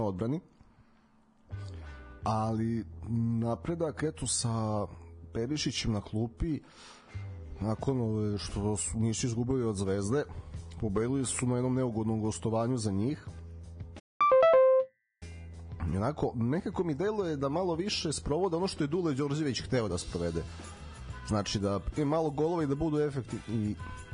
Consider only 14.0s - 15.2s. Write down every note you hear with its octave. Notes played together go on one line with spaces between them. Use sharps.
D6
C5
E5
C5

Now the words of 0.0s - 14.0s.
odbrani. Ali napredak, eto, sa Perišićem na klupi, nakon što su izgubili od Zvezde, pobedili su na jednom neugodnom gostovanju za njih.